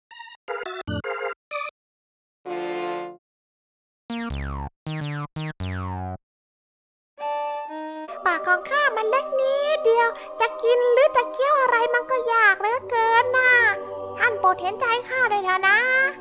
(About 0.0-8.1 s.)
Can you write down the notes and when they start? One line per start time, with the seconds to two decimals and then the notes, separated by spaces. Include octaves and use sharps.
0.11 A#5
0.48 G#4 A#4 B4 F5
0.66 F#4 E5 A6
0.87 F2 A2 D4 F#6
1.04 G#4 A#4 C5 F5
1.51 D5 D6 D#6
2.46 D2 D3 F3 F4
4.10 A#3
4.30 C#2
4.87 D#3
5.01 D3
5.36 D#3
5.60 F#2
7.19 D5 A5
7.68 D#4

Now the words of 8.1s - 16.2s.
ปากของข้ามันเล็กนิดเดียวจะกินหรือจะเคี้ยวอะไรมันก็ยากเหลือเกินน่ะท่านโปรดเห็นใจข้าด้วยเถอะนะ